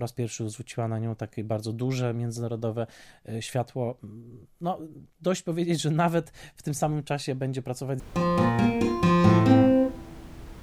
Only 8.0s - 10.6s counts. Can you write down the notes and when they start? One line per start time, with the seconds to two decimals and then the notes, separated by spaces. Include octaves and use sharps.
8.16 F3
8.38 A#2
8.59 A#3
8.81 F4
9.03 F3
9.24 A2
9.46 C4